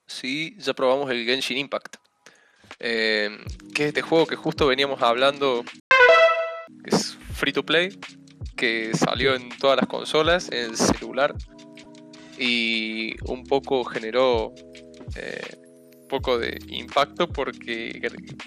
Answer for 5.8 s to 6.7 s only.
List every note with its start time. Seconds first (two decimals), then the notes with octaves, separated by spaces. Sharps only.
5.91 C5
6.00 B4
6.09 E5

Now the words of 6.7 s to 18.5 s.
que es free to play, que salió en todas las consolas, en el celular, y un poco generó eh, un poco de impacto porque